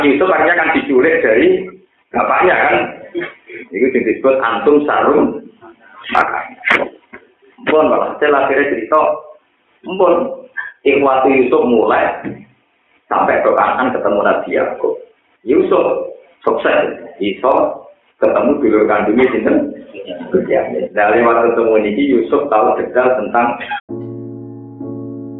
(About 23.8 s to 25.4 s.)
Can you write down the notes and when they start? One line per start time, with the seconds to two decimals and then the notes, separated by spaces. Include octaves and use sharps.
23.89 A#2 A3 C#4
24.80 A#2 A3 C#4